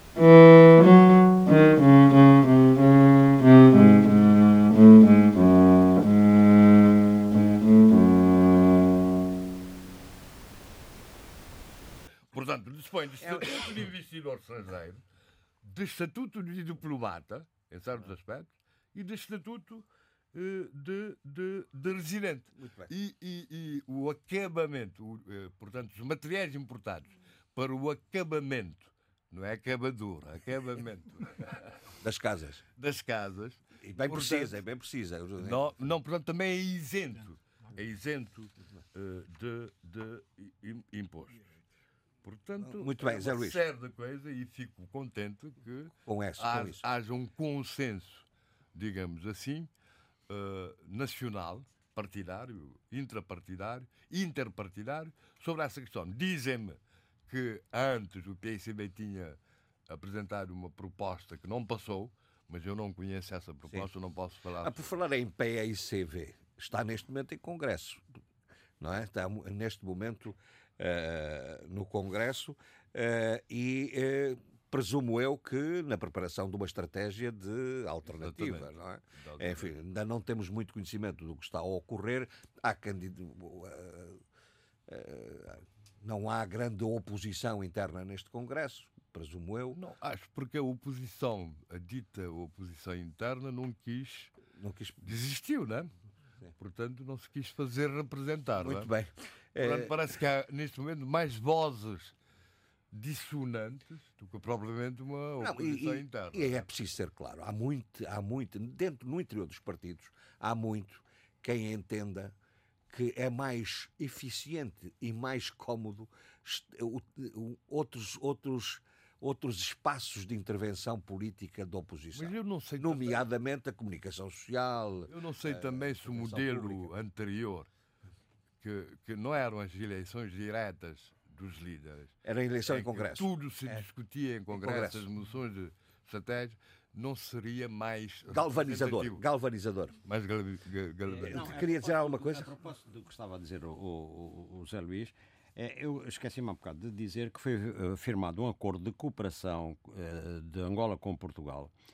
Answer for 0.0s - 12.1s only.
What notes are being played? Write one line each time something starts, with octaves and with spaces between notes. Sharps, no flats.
E3
F#3
D#3
C#3
C#3
C3
C#3
C3
G#2
G#2
A2
G#2
F#2
G#2
G#2
A2
F#2